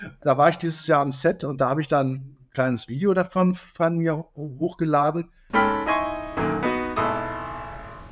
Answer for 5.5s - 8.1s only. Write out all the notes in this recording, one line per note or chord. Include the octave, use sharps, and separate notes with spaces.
G#2 C#4 A4 G5 B5 F6
D#4 E4 D#5 G#5 C6 C#6
F#2 A#2 D3 D#3
B3 D#4 F#4
G#1 B2 E4 A4 D#6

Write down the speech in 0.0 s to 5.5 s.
Da war ich dieses Jahr am Set und da habe ich dann ein kleines Video davon von mir hochgeladen